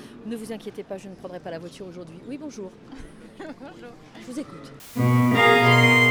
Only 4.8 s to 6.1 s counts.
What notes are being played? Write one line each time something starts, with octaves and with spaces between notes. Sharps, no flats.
B2
G#4 A#4 F5 A#5
B2 C6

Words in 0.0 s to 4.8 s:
Ne vous inquiétez pas, je ne prendrai pas la voiture aujourd'hui. Oui, bonjour. Bonjour. Je vous écoute.